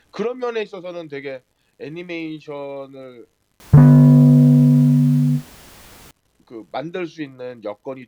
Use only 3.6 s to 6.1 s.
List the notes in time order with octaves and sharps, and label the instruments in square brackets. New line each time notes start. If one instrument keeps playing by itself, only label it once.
[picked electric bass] D3 B3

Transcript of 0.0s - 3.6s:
그런 면에 있어서는 되게 애니메이션을